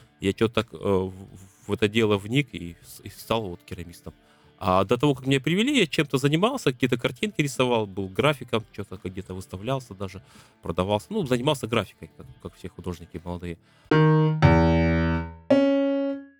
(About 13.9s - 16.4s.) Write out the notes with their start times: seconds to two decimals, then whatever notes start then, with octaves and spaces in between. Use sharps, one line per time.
13.91 D#3
14.42 E2
15.50 C#4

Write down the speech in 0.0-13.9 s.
Я что-то так э, в, в это дело вник и, и стал вот керамистом. А до того, как меня привели, я чем-то занимался, какие-то картинки рисовал, был графиком, что-то где-то выставлялся даже, продавался. Ну, занимался графикой, как, как все художники молодые.